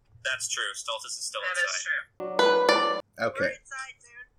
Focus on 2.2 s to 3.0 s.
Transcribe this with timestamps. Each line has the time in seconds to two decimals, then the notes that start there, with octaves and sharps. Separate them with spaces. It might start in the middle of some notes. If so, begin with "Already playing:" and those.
Already playing: F#3 D4
2.39 B4
2.69 D5